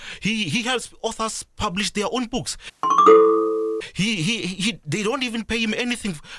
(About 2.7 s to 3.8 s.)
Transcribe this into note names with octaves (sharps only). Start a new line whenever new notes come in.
C6
C#6
D6
E4 A4 C5 D#6